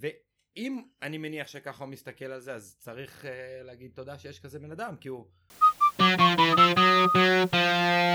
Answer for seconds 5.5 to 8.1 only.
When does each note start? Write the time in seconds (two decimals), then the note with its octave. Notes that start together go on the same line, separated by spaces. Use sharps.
5.62 D#6
5.81 D6
6.00 F#3 D6
6.19 F3 C#6
6.38 E3 B5
6.52 D#6
6.58 F3 E6
6.77 F#3 D#6
7.15 F#3
7.53 F3